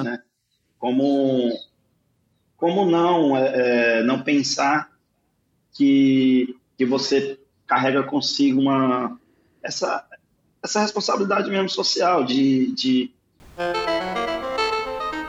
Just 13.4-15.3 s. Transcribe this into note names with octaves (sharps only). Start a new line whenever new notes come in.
F3
A4
E4
F#3
A#3
E4
C4
A4
A4
C4
D#5
D#4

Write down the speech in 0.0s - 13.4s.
né? Como, como não, é, é, não pensar que, que você carrega consigo uma essa essa responsabilidade mesmo social de, de,